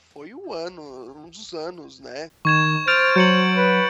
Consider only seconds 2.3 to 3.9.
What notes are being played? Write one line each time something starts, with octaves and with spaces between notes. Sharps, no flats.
D#3 C#6 G#6 E7
C5 F6 G6 A6 D7
F#3 G6 C#7 F#7
B4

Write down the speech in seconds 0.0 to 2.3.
foi o ano, um dos anos, né?